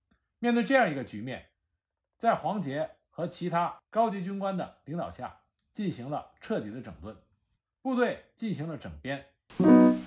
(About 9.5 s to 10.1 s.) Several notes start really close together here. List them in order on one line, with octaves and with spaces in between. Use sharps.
F#3 D#4 B3